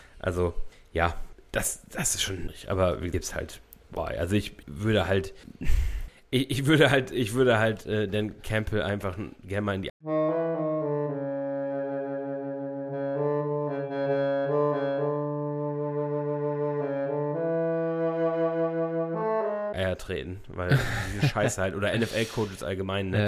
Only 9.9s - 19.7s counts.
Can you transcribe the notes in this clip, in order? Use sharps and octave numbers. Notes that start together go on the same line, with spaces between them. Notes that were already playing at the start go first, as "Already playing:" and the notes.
D#3
E3
D#3
D3
C#3
C#3
D3
D3
C#3
C#3
C#3
D3
C#3
D3
C#3
D3
E3
A3
G#3